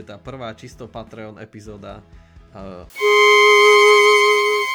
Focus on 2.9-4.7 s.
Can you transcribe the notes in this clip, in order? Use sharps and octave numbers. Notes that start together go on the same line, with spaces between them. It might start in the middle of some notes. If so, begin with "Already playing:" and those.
G#4 C6 C#7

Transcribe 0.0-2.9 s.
tá prvá čisto Patreon epizóda uh,